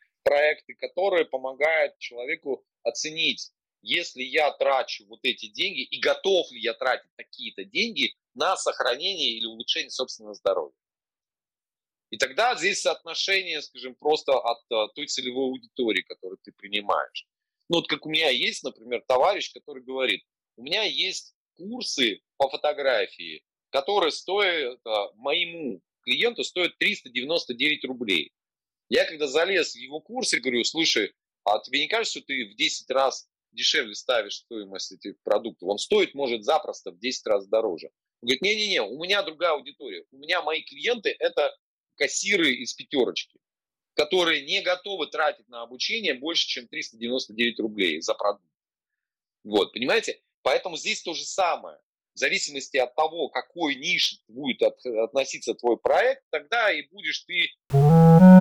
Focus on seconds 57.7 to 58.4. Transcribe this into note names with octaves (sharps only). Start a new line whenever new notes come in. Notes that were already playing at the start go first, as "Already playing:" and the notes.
C#3
D3
E3
F#3